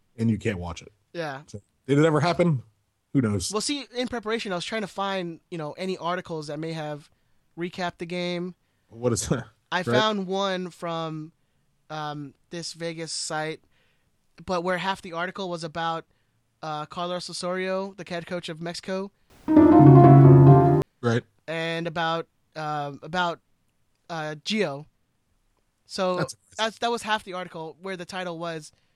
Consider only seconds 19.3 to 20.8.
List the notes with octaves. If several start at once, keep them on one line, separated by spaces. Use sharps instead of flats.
D#4
F2 D4 E4
E4
D#4 F4
C#3
F#4
F4
C#3 E4 F#4
F2
D3 F4 G4